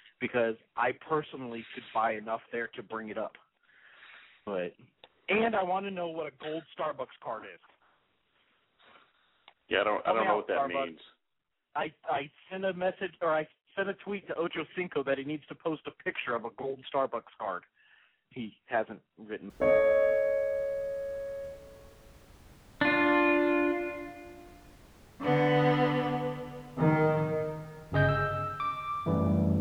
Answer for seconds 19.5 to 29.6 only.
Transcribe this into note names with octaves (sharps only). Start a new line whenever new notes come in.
A4 C#5 D#5
D4 F4
D3 B3
D#3
G1 C#3 G#4 D#5 G6
E6
D6
F#2 E3 G3 A3